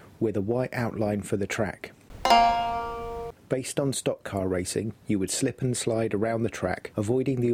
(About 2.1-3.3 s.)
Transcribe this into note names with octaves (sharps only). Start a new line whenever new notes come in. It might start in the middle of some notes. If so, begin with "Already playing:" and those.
C4
A#3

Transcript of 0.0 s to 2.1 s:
with a white outline for the track.